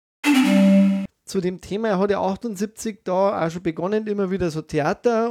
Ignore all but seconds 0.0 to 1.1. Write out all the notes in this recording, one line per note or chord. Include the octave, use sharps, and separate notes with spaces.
D4
C4
G3